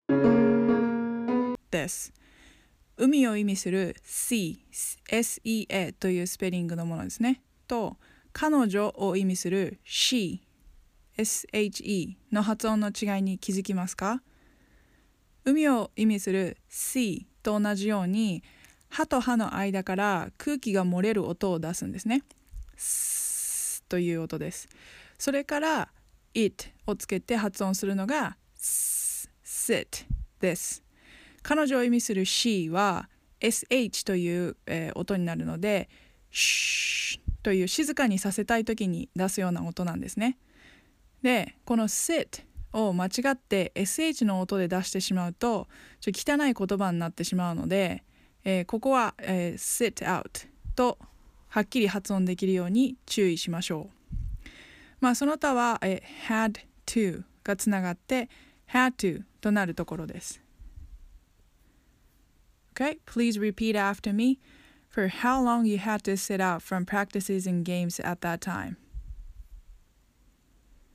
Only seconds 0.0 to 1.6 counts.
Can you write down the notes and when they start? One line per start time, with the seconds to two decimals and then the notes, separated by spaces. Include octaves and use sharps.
0.09 C#3 C#4
0.24 A#3
0.68 A#3
1.28 B3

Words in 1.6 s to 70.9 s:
です。海を意味する sea, sea というスペリングのものですね。と 彼女を意味する she, she の発音の違いに気づきますか？海を意味する sea と同じように 歯と歯の間から空気が漏れる音を出すんですね。という音です。それから it をつけて発音するのが sit です。彼女を意味する she は sh という、えー、音になるので shh という静かにさせたい時に出すような音なんですね。でこの sit を間違って sh の音で出してしまうと ちょ汚い言葉になってしまうので、えー、ここは、えー、sit out と はっきり発音できるように注意しましょう。まあその他は、え had to がつながって had to となるところです。Okay, please repeat after me for how long you had to sit out from practices and games at that time.